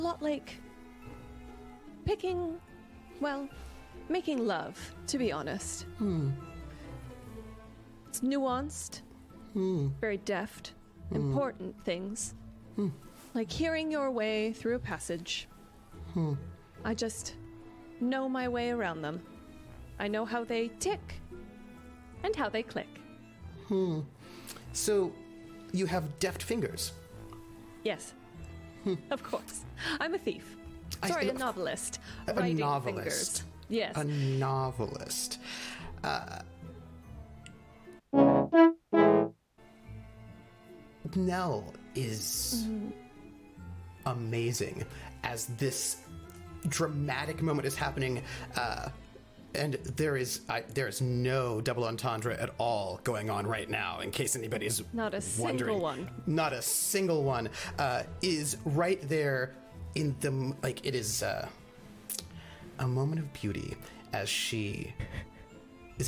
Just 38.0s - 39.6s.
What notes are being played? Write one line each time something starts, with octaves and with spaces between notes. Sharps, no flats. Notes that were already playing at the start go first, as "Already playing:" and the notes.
E2 C#3 G#3 C#4
E4
A2 E3 G#3 E4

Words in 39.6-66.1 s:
Nell is amazing as this dramatic moment is happening. Uh, and there is I, there is no double entendre at all going on right now. In case anybody's Not a single one. not a single one uh, is right there in the like it is uh, a moment of beauty as she is